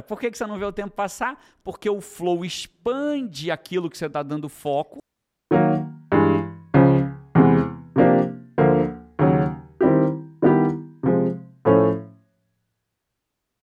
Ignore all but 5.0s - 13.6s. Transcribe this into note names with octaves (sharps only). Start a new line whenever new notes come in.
D#3 F#3 A#3
G2 E3 G#3
C#2 C#3 F3
E2 C3 E3 G#3 B3
C3 F3 A#3 D4 G4
D2 D3 F3 A#3
D#2 C#3 F#3
D#3 G3 C4 E4 G4
D#3 G3 B3 E4 G4
C3 F3 G#3
A2 F3 A3 C#4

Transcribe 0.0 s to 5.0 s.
Por que, que você não vê o tempo passar? Porque o flow expande aquilo que você está dando foco.